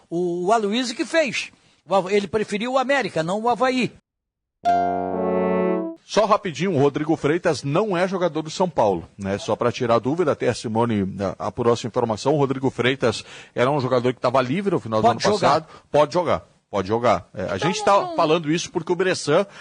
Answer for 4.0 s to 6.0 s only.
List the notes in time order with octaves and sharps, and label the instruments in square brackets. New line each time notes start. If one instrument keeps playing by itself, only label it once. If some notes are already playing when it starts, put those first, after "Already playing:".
[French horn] F#2 [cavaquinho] F5 G5
[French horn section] F#3 [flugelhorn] A3
[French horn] E4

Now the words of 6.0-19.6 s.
Só rapidinho, o Rodrigo Freitas não é jogador do São Paulo, né? Só para tirar a dúvida, até a Simone né, apurou essa informação. O Rodrigo Freitas era um jogador que estava livre no final Pode do ano jogar. passado. Pode jogar. Pode jogar. É, a gente está falando isso porque o Bressan